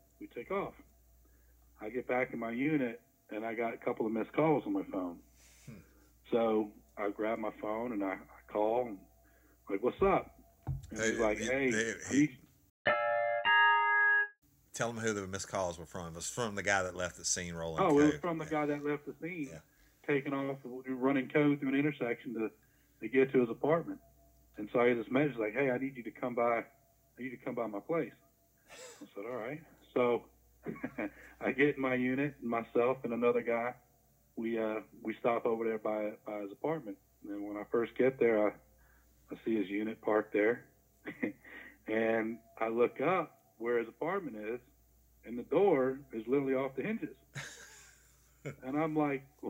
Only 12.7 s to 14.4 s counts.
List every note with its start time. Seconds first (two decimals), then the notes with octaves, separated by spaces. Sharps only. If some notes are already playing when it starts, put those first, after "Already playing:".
12.87 D5 F5 G#5 E6
13.45 G#4 A#5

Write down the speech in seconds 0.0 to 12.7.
we take off. I get back in my unit, and I got a couple of missed calls on my phone. Hmm. So I grab my phone and I, I call, and like, "What's up?" And he's like, "Hey." He,